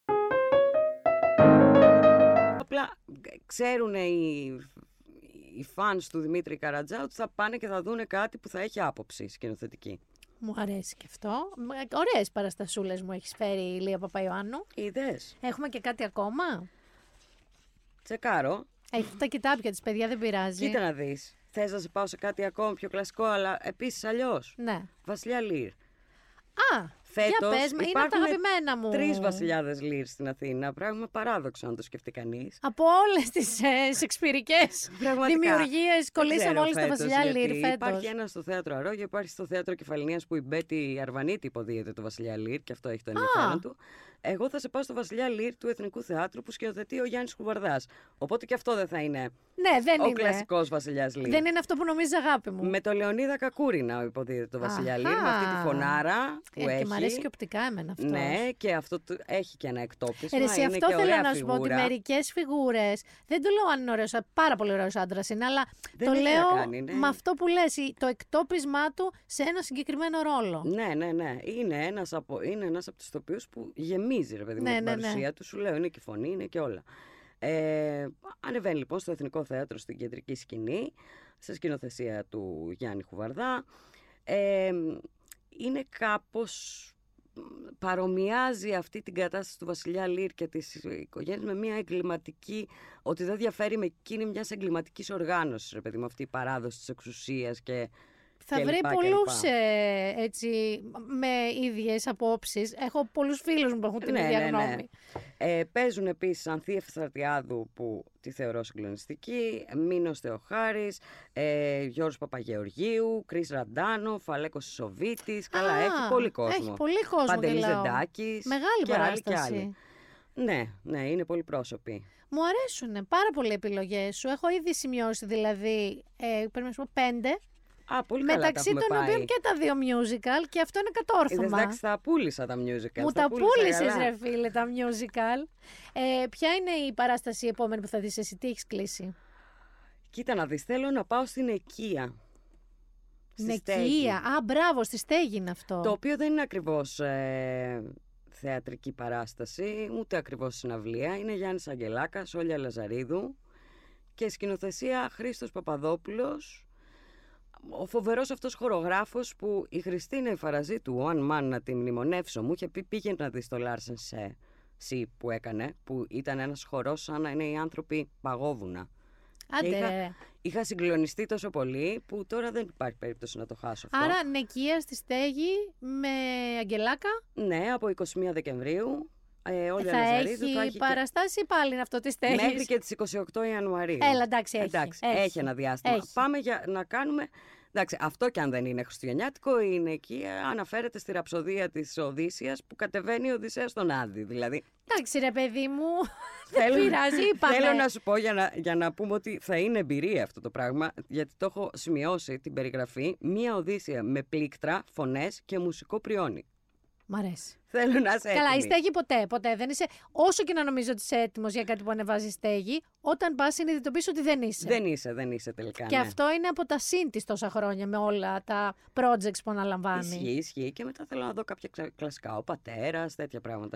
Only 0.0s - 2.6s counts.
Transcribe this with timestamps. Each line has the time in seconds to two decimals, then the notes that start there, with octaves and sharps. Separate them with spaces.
0.09 G#4
0.31 C5
0.52 C#5
0.74 D#5
1.06 E5
1.23 E5
1.38 G#2 D#3 A3 C4 D#5
1.60 C#5
1.75 C#5
1.82 D#5
2.03 D#5
2.20 D#5
2.36 E5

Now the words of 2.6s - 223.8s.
Απλά ξέρουν οι, οι fans του Δημήτρη Καρατζά ότι θα πάνε και θα δούνε κάτι που θα έχει άποψη σκηνοθετική. Μου αρέσει και αυτό. Ωραίες παραστασούλες μου έχεις φέρει η Λία Παπαϊωάννου. Είδες, Έχουμε και κάτι ακόμα; Τσεκάρω. Έχει τα κοιτάπια της, παιδιά, δεν πειράζει. Κοίτα να δεις. Θες να σε πάω σε κάτι ακόμα πιο κλασικό, αλλά επίσης αλλιώς. Ναι. Βασιλιά Λύρ. Α, Φέτος για πες, με, είναι από τα υπάρχουν αγαπημένα μου. Τρεις βασιλιάδες Λύρ στην Αθήνα. Πράγμα παράδοξο αν το σκεφτεί κανείς. Από όλες τις ε, σεξπυρικέ Πραγματικά. δημιουργίες Δεν κολλήσαμε ξέρω όλοι στα φέτος, Βασιλιά γιατί Λύρ φέτος. Υπάρχει ένα στο θέατρο Αρόγια, υπάρχει στο θέατρο Κεφαλινίας που η Μπέτη Αρβανίτη υποδίεται το Βασιλιά Λύρ και αυτό έχει το ενδιαφέρον του. Εγώ θα σε πάω στο Βασιλιά Λύρ του Εθνικού Θεάτρου που σκηνοθετεί ο Γιάννης Κουβαρδάς. Οπότε και αυτό δεν θα είναι Ναι, δεν ο είναι. κλασικός Βασιλιάς Λύρ. Δεν είναι αυτό που νομίζεις αγάπη μου. Με το Λεωνίδα Κακούρινα υποδίδεται το Βασιλιά Αχα. Λύρ, με αυτή τη φωνάρα που Ε, έχει. Και μου αρέσει και οπτικά εμένα αυτός. Ναι, και αυτό του- έχει και ένα εκτόπισμα. Ρε, εσύ, είναι αυτό και θέλω ωραία να σου πω ότι φιγούρα. μερικές φιγούρες. Δεν το λέω αν είναι ωραίος, πάρα πολύ ωραίος άντρας είναι, αλλά Δεν το έχει να λέω κάνει, ναι. με αυτό που λες, η- το εκτόπισμά του σε ένα συγκεκριμένο ρόλο. Ναι, ναι, ναι. Είναι ένας από, είναι ένας από τους ηθοποιούς που γεμίζει, ρε παιδί μου, Ναι, την ναι, παρουσία ναι. του. Σου λέω, είναι και η φωνή, είναι και όλα. Ε, ανεβαίνει λοιπόν στο Εθνικό Θέατρο στην κεντρική σκηνή, σε σκηνοθεσία του Γιάννη Χουβαρδά. Ε, είναι κάπως παρομοιάζει αυτή την κατάσταση του Βασιλιά Λύρ και της οικογένειας με μια εγκληματική, ότι δεν διαφέρει με εκείνη μιας εγκληματικής οργάνωσης, ρε παιδί μου, αυτή η παράδοση της εξουσίας και θα και βρει λοιπά και πολλούς λοιπά. έτσι με ίδιες απόψεις. Έχω πολλούς φίλους μου που έχουν την Ναι, ίδια ναι, ναι. γνώμη. Ε, παίζουν επίσης Ανθή Ευθαρτιάδου που τη θεωρώ συγκλονιστική, Μίνο Θεοχάρης, ε, Γιώργος Παπαγεωργίου, Κρι Ραντάνο, Φαλέκος Σοβίτης. Καλά, Α, έχει πολύ κόσμο. έχει πολύ κόσμο, Παντελής γελάω. Ζεντάκη. Μεγάλη και άλλοι και παράσταση. άλλοι. Ναι, ναι, είναι πολύ πρόσωποι. Μου αρέσουν πάρα πολλοί επιλογές σου. Έχω ήδη σημειώσει δηλαδή, ε, πρέπει να σου πω, πέντε. Α, πολύ καλά τα Μεταξύ έχουμε των πάει. οποίων και τα δύο musical και αυτό είναι Είδες, κατόρθωμα. εντάξει, τα πούλησα τα musical. Μου τα πούλησα πούλησες, καλά. ρε φίλε, τα musical. Ε, ποια είναι η παράσταση επόμενη που θα δεις εσύ, τι έχεις κλείσει; Κοίτα να δεις, θέλω να πάω στην Εκία. Στη Στέγη. Νεκία. Α, μπράβο, στη στέγη είναι αυτό. Το οποίο δεν είναι ακριβώς ε, θεατρική παράσταση, ούτε ακριβώς συναυλία. Είναι Γιάννης Αγγελάκας, Όλια Λαζαρίδου και σκηνοθεσία Χρήστος Παπαδόπουλος. Ο φοβερός αυτός χορογράφος που η Χριστίνα η Φαραζή του One Man να τη μνημονεύσω μου είχε πει πήγαινε να δεις το Larsen σε Sea που έκανε που ήταν ένας χορός σαν να είναι οι άνθρωποι παγόβουνα. Άντε, Και είχα, ρε. είχα συγκλονιστεί τόσο πολύ που τώρα δεν υπάρχει περίπτωση να το χάσω αυτό. Άρα νεκία στη στέγη με Αγγελάκα; Ναι, από 21 Δεκεμβρίου. Ε, όλη θα Λαζαρίδου έχει θα έχει και- παραστάσει ή πάλι είναι αυτό τη στέγη. Μέχρι και τις 28 Ιανουαρίου. Έλα, εντάξει, έχει, Εντάξει, έχει. έχει ένα διάστημα. Έχει. Πάμε για να κάνουμε... Εντάξει, αυτό και αν δεν είναι χριστουγεννιάτικο, είναι εκεί, ε, αναφέρεται στη ραψοδία της Οδύσσιας που κατεβαίνει η Οδυσσέα στον Άδη. Δηλαδή, Εντάξει, ρε παιδί μου. Δεν πειράζει, είπαμε. θέλω να σου πω για να, για να πούμε ότι θα είναι εμπειρία αυτό το πράγμα, γιατί το έχω σημειώσει την περιγραφή, μία Οδύσσια με πλήκτρα, φωνές και μουσικό πριόνι. Μ' αρέσει. Θέλω να είσαι Καλά, η έτοιμη. στέγη ποτέ, ποτέ δεν είσαι. Όσο και να νομίζω ότι είσαι έτοιμος για κάτι που ανεβάζει στέγη, όταν πας συνειδητοποιείς ότι δεν είσαι. Δεν είσαι, δεν είσαι τελικά. Και ναι. αυτό είναι από τα συν της τόσα χρόνια με όλα τα projects που αναλαμβάνει. Ισχύει, ισχύει. Και μετά θέλω να δω κάποια ξα- κλασικά. Ο πατέρας, τέτοια πράγματα.